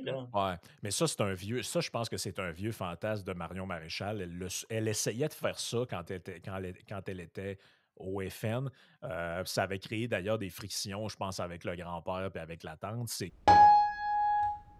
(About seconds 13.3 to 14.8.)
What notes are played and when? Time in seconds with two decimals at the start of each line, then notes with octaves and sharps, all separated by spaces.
13.48 G#5